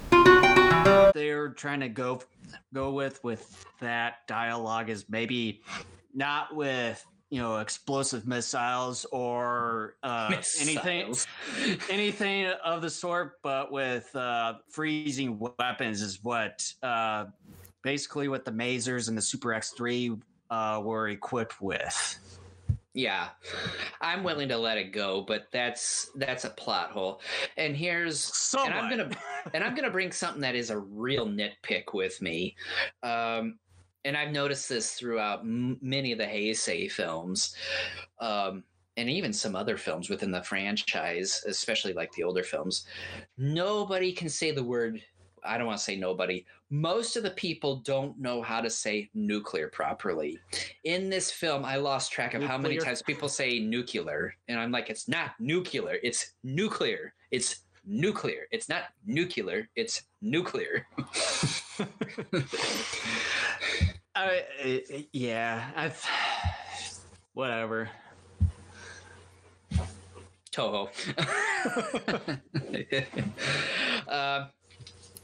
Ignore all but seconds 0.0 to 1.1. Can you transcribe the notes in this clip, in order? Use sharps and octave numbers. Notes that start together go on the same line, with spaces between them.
F4
F#4
G5
F#4
E3
G3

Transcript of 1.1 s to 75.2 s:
they're trying to go go with with that dialogue is maybe not with you know explosive missiles or uh, missiles. anything anything of the sort but with uh, freezing weapons is what uh, basically what the masers and the super x3 uh, were equipped with yeah i'm willing to let it go but that's that's a plot hole and here's Somewhat. and i'm gonna and i'm gonna bring something that is a real nitpick with me um, and I've noticed this throughout m- many of the Heisei films, um, and even some other films within the franchise, especially like the older films. Nobody can say the word. I don't want to say nobody. Most of the people don't know how to say nuclear properly. In this film, I lost track of nuclear? how many times people say nuclear, and I'm like, it's not nuclear. It's nuclear. It's nuclear. It's not nuclear. It's nuclear. I, yeah, I've whatever. Toho. uh,